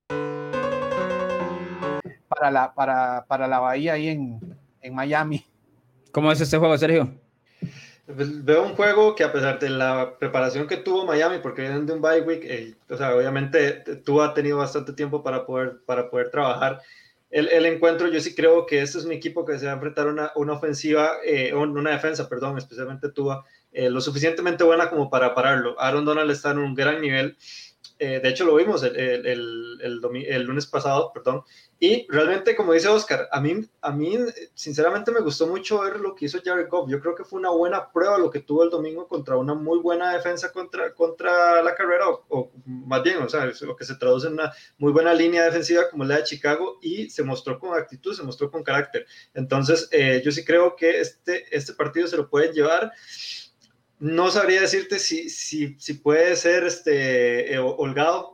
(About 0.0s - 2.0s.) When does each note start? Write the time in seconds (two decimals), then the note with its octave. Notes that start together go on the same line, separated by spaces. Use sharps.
0.10 D3 B4
0.53 B3 C5
0.63 C#5
0.72 C5
0.82 C#5
0.91 C5
0.97 F#3 C#5
1.10 C5
1.19 C#5
1.29 C5
1.40 F2
1.82 D3 C#5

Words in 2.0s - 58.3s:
para la, para, para la Bahía ahí en, en Miami. ¿Cómo es este juego, Sergio? Veo un juego que a pesar de la preparación que tuvo Miami, porque vienen de un bye week, eh, o sea, obviamente tú ha tenido bastante tiempo para poder, para poder trabajar. El, el, encuentro, yo sí creo que este es un equipo que se va a enfrentar una, una, ofensiva, eh, una defensa, perdón, especialmente Tua, eh, lo suficientemente buena como para pararlo. Aaron Donald está en un gran nivel. Eh, de hecho, lo vimos el, el, el, lunes pasado, perdón. Y realmente, como dice Oscar, a mí, a mí, sinceramente, me gustó mucho ver lo que hizo Jared Goff. Yo creo que fue una buena prueba lo que tuvo el domingo contra una muy buena defensa contra, contra la carrera, o, o más bien, o sea, lo que se traduce en una muy buena línea defensiva como la de Chicago, y se mostró con actitud, se mostró con carácter. Entonces, eh, yo sí creo que este, este partido se lo pueden llevar no sabría decirte si, si, si puede ser este, eh, holgado.